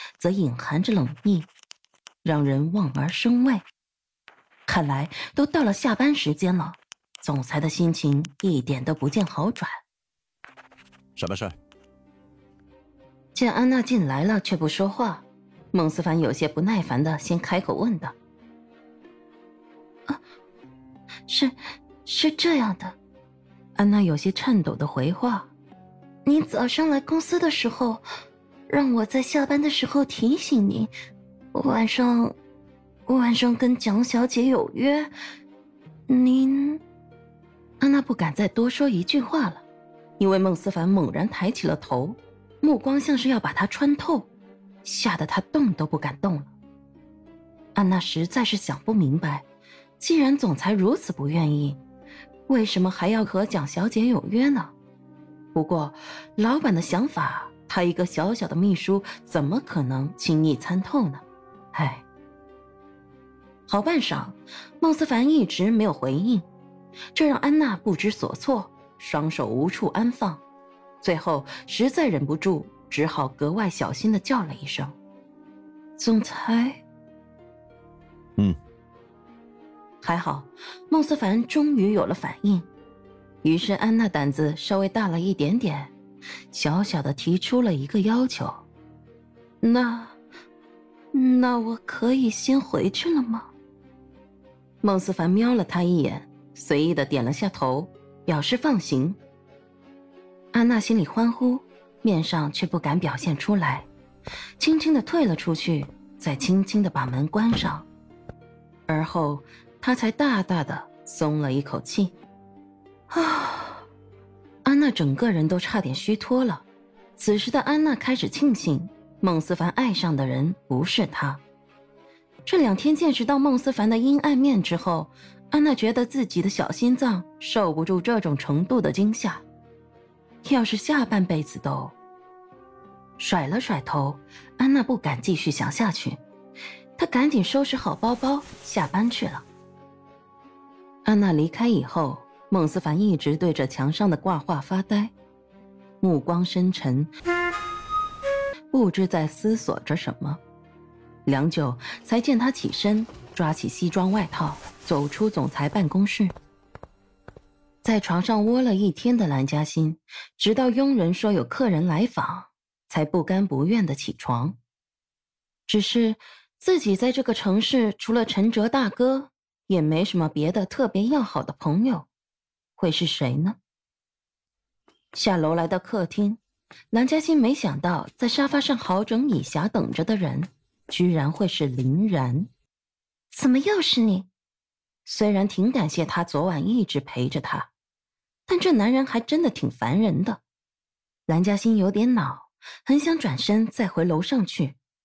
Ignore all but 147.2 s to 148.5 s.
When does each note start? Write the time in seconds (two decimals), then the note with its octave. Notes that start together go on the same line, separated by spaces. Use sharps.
147.26 F4
147.52 D#6
148.23 C#5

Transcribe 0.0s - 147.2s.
则隐含着冷意，让人望而生畏。看来都到了下班时间了，总裁的心情一点都不见好转。什么事儿？见安娜进来了却不说话，孟思凡有些不耐烦的先开口问道：“啊，是，是这样的。”安娜有些颤抖的回话：“你早上来公司的时候，让我在下班的时候提醒你，晚上，晚上跟蒋小姐有约。您……”安娜不敢再多说一句话了。因为孟思凡猛然抬起了头，目光像是要把他穿透，吓得他动都不敢动了。安娜实在是想不明白，既然总裁如此不愿意，为什么还要和蒋小姐有约呢？不过，老板的想法，他一个小小的秘书怎么可能轻易参透呢？唉，好半晌，孟思凡一直没有回应，这让安娜不知所措。双手无处安放，最后实在忍不住，只好格外小心的叫了一声：“总裁。”嗯，还好，孟思凡终于有了反应，于是安娜胆子稍微大了一点点，小小的提出了一个要求：“那，那我可以先回去了吗？”孟思凡瞄了他一眼，随意的点了下头。表示放行，安娜心里欢呼，面上却不敢表现出来，轻轻的退了出去，再轻轻的把门关上，而后她才大大的松了一口气。啊！安娜整个人都差点虚脱了。此时的安娜开始庆幸，孟思凡爱上的人不是她。这两天见识到孟思凡的阴暗面之后。安娜觉得自己的小心脏受不住这种程度的惊吓，要是下半辈子都……甩了甩头，安娜不敢继续想下去，她赶紧收拾好包包下班去了。安娜离开以后，孟思凡一直对着墙上的挂画发呆，目光深沉，